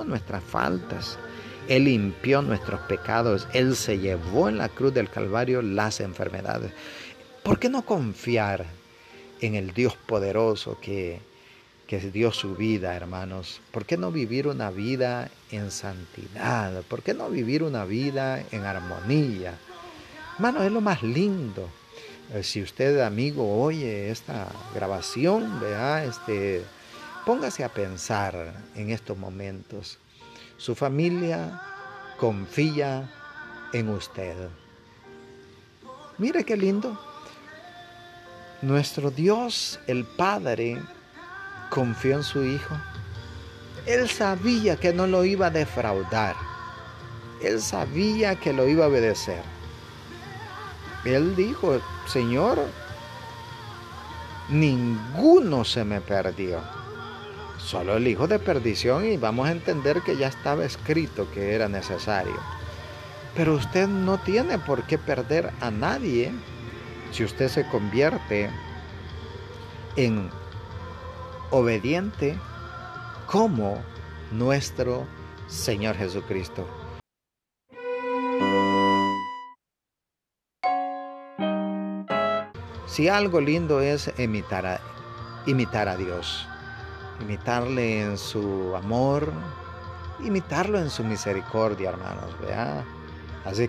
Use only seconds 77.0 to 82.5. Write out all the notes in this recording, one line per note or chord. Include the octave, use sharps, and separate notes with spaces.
C4 B4
G2 B5
C#4 C#5 F#5 C6
G3 D#4 D#5
G1 G#3 G#4 C#5 E5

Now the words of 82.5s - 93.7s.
Si algo lindo es imitar a, imitar a Dios, imitarle en su amor, imitarlo en su misericordia, hermanos, ¿vea? Así